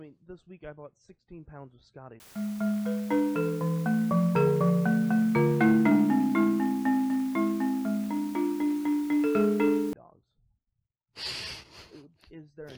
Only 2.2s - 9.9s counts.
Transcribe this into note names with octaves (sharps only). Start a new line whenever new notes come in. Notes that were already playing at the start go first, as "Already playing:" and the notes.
G#3
G#3
G#3 B4
D4 B4
E3 A4
E3
A3
F3
D3 G#4
F3
A3
A3
D3 F4
A3 E4
G#3 D4
C4
G#3 E4
C4
C4
C4
G#3 E4
C4
G#3
D4
D4 F4
D4
D4
D4
A4
G#3 G#4
D4 A4